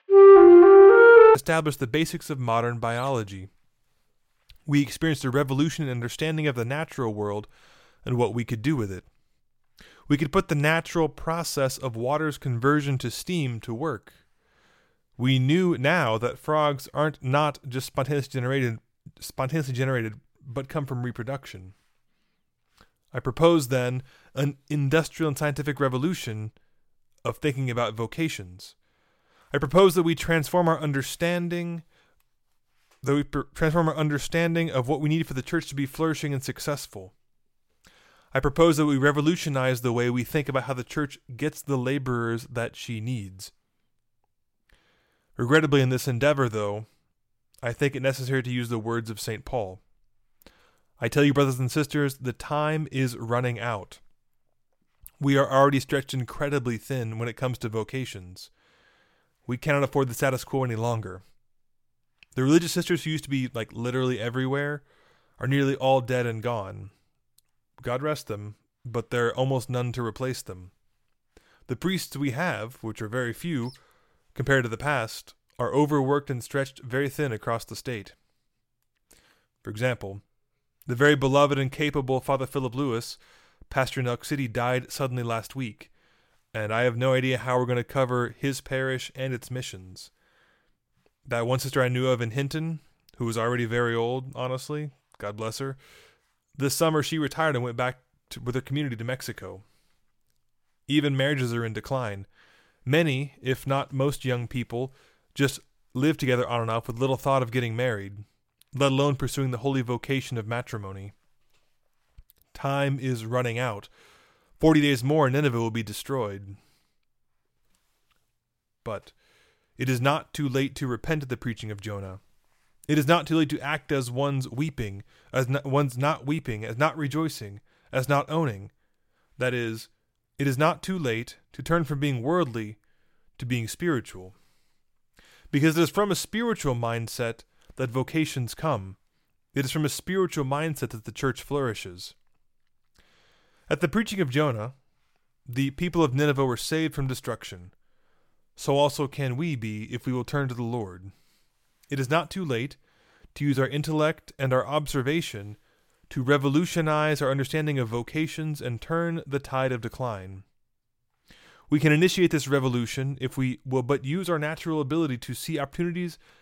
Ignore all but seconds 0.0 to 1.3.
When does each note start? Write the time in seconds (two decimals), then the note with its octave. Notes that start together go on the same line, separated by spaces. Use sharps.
0.10 G4
0.36 F4
0.63 G4
0.90 A#4
1.16 A4